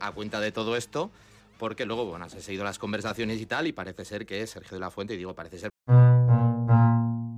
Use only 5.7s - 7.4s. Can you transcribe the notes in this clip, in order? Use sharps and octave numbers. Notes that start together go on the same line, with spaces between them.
B2
A#2
A#2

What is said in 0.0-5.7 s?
a cuenta de todo esto, porque luego, bueno, se han seguido las conversaciones y tal, y parece ser que Sergio de la Fuente, y digo parece ser